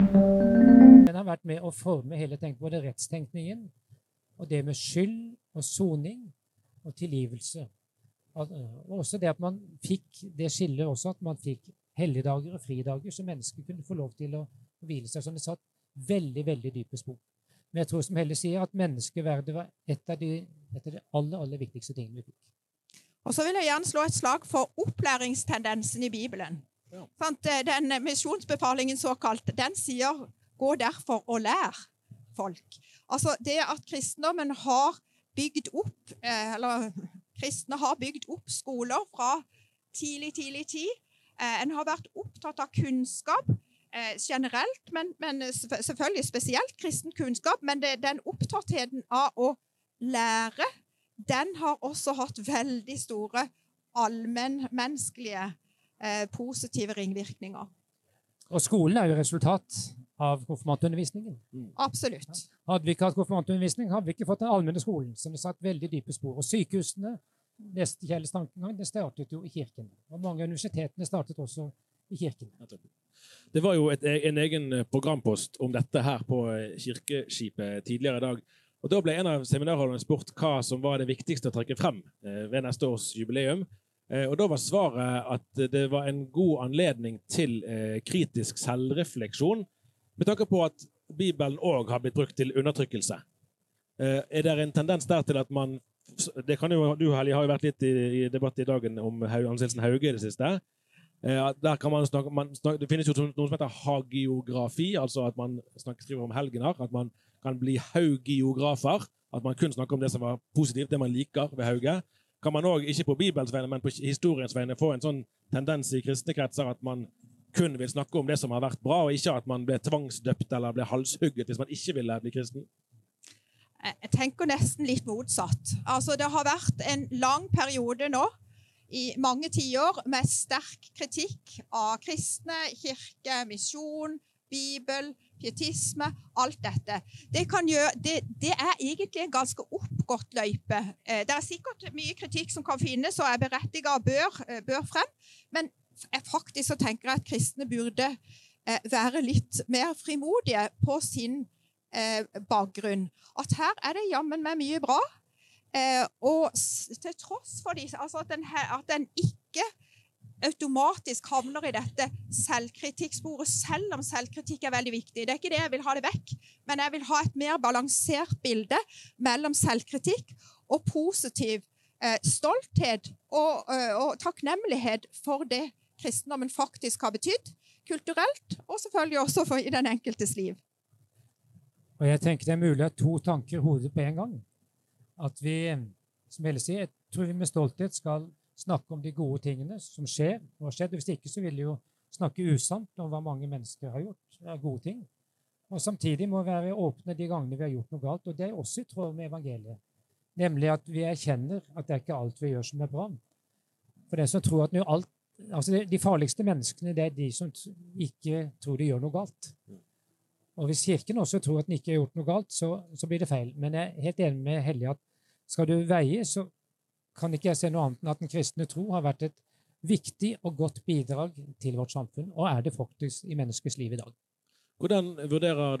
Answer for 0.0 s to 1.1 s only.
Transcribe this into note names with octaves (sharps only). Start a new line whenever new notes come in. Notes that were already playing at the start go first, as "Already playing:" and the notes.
Already playing: G3
G3
A#3
A#3
C4
A#3
C4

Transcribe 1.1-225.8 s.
den har vært med å forme hele tenkningen, både rettstenkningen og det med skyld og soning og tilgivelse. Og også det at man fikk det skillet også at man fikk helligdager og fridager, så mennesker kunne få lov til å hvile seg. Som det satt veldig, veldig dype spor. Men jeg tror som Helle sier, at menneskeverdet var et av de, et av de aller, aller viktigste tingene vi fikk. Og så vil jeg gjerne slå et slag for opplæringstendensen i Bibelen. Ja. Eh, den misjonsbefalingen såkalt, den sier 'gå derfor og lær folk'. Altså det at kristendommen har bygd opp eh, Eller kristne har bygd opp skoler fra tidlig, tidlig tid. Eh, en har vært opptatt av kunnskap generelt, men, men, selvfølgelig spesielt kristen kunnskap. Men det, den opptattheten av å lære, den har også hatt veldig store allmennmenneskelige eh, positive ringvirkninger. Og skolen er jo resultat av konfirmantundervisningen. Mm. Absolutt. Hadde vi ikke hatt konfirmantundervisning, hadde vi ikke fått den allmenne skolen, som har satt veldig dype spor. Og sykehusene, neste tankegang, det startet jo i kirken. Og mange av universitetene startet også i kirken. Det var jo et, e- en egen eh, programpost om dette her på eh, Kirkeskipet tidligere i dag. Og Da ble en av seminarholderne spurt hva som var det viktigste å trekke frem eh, ved neste års jubileum. Og Da var svaret at det var en god anledning til kritisk selvrefleksjon, med tanke på at Bibelen òg har blitt brukt til undertrykkelse. Er det en tendens der til at man det kan jo, Du Helge, har jo vært litt i, debatt i dagen om Anselsen Hauge i det siste. Eh, der kan man snakke, man snakke, det finnes jo noe som heter hagiografi, altså at man snakker, skriver om helgener. At man kan bli haugiografer. At man kun snakker om det som var positivt, det man liker ved Hauge. Kan man òg, ikke på Bibels vegne, men på historiens vegne, få en sånn tendens i kristne kretser at man kun vil snakke om det som har vært bra, og ikke at man ble tvangsdøpt eller ble halshugget hvis man ikke ville bli kristen? Jeg tenker nesten litt motsatt. Altså, det har vært en lang periode nå i mange tiår med sterk kritikk av kristne, kirke, misjon, Bibel, pietisme, alt dette. Det, gjøre, det, det er egentlig en ganske oppgått løype. Eh, det er sikkert mye kritikk som kan finnes og er berettiget og bør, eh, bør frem, men faktisk så tenker jeg at kristne burde være litt mer frimodige på sin bakgrunn. At her er det jammen meg mye bra. Og til tross for det, altså at, den, at den ikke automatisk havner i dette selvkritikksporet, selv om selvkritikk er veldig viktig. Det er ikke det jeg vil ha det vekk, men jeg vil ha et mer balansert bilde mellom selvkritikk og positiv eh, stolthet og, eh, og, takknemlighet for det kristendommen faktisk har betydd, kulturelt, og selvfølgelig også for, i den enkeltes liv. Og jeg tenker Det er mulig ha to tanker i hodet på en gang. At vi, som Helle sier, jeg tror vi med stolthet skal snakke om de gode tingene som skjer og har skjedd. Hvis ikke så vil de jo snakke usant om hva mange mennesker har gjort av gode ting. Og Samtidig må vi være åpne de gangene vi har gjort noe galt. Og det er også i tråd med evangeliet. Nemlig at vi erkjenner at det er ikke alt vi gjør som er bra. For den som tror at alt, altså De farligste menneskene det er de som ikke tror de gjør noe galt. Og Hvis Kirken også tror at den ikke har gjort noe galt, så, så blir det feil. Men jeg er helt enig med Hellige at skal du veie, så kan ikke jeg se noe annet enn at den kristne tro har vært et viktig og godt bidrag til vårt samfunn, og er det faktisk i menneskets liv i dag. Hvordan vurderer